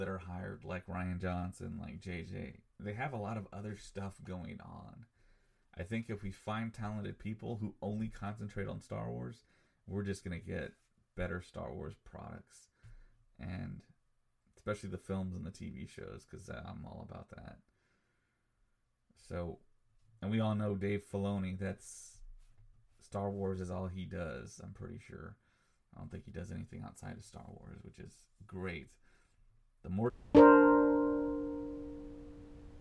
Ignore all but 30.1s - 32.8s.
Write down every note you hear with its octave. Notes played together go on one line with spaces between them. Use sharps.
D4 A#4 C5